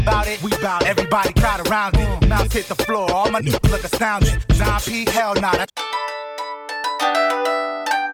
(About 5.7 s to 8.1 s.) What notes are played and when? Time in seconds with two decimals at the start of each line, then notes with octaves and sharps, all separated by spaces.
5.77 D4 A4 A5
5.93 B5
6.08 B5
6.38 B5
6.69 A5
6.84 B5
7.00 B3 D4 G4 A5
7.15 E5
7.30 B4
7.45 E5
7.86 A5
7.91 G5